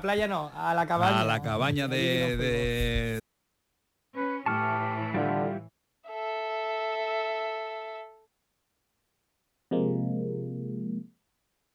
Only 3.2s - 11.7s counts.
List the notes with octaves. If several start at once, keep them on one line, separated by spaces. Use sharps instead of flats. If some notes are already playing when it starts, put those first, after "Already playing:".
C#4 B4
A2 E3 G4 A5 C#6 F6
D3 G3 E4 F4 G4
A4 E5
C3 F3 G#3 A#3